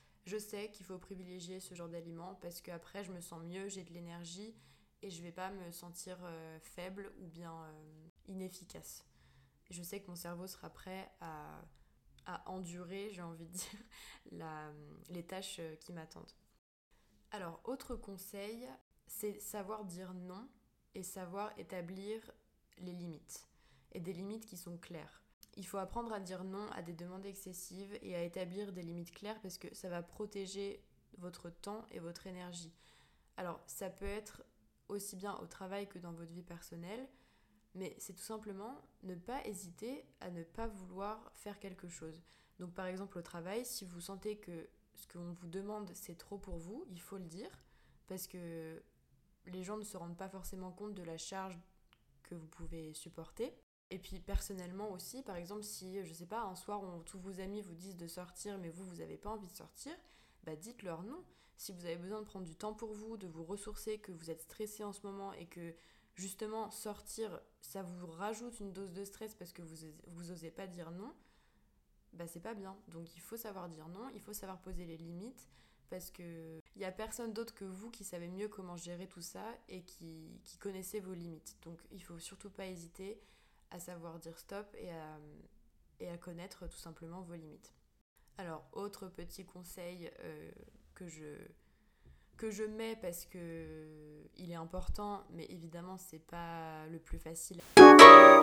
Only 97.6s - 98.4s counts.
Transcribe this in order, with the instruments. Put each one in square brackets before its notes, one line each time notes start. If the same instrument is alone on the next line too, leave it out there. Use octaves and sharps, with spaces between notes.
[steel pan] D4 F#4 G#4 [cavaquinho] G#5
[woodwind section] G3 C#5 D#6 [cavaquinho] E4 A#4 C#6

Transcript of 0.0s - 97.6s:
je sais qu'il faut privilégier ce genre d'aliments parce qu'après je me sens mieux, j'ai de l'énergie et je vais pas me sentir euh, faible ou bien euh, inefficace. je sais que mon cerveau sera prêt à, à endurer, j'ai envie de dire, la, les tâches qui m'attendent. Alors, autre conseil, c'est savoir dire non et savoir établir les limites. Et des limites qui sont claires. Il faut apprendre à dire non à des demandes excessives et à établir des limites claires parce que ça va protéger votre temps et votre énergie. Alors ça peut être aussi bien au travail que dans votre vie personnelle, mais c'est tout simplement ne pas hésiter à ne pas vouloir faire quelque chose. Donc par exemple au travail, si vous sentez que ce qu'on vous demande c'est trop pour vous, il faut le dire parce que les gens ne se rendent pas forcément compte de la charge que vous pouvez supporter. Et puis personnellement aussi, par exemple, si, je sais pas, un soir où tous vos amis vous disent de sortir, mais vous, vous n'avez pas envie de sortir, bah dites-leur non. Si vous avez besoin de prendre du temps pour vous, de vous ressourcer, que vous êtes stressé en ce moment et que justement sortir, ça vous rajoute une dose de stress parce que vous, vous osez pas dire non, bah c'est pas bien. Donc il faut savoir dire non, il faut savoir poser les limites parce que il y a personne d'autre que vous qui savez mieux comment gérer tout ça et qui, qui connaissez vos limites. Donc il faut surtout pas hésiter à savoir dire stop et à, connaître tout simplement vos limites. Alors, autre petit conseil euh, que, je, que je mets parce que il est important, mais évidemment c'est pas le plus facile